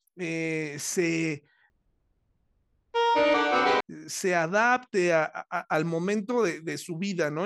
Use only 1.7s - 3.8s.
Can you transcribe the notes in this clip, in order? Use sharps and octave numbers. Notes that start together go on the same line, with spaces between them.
A#4
D4 D#4
F#5 D6
B3 C4 F#4
G#3 G4 B4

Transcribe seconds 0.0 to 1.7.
eh, se,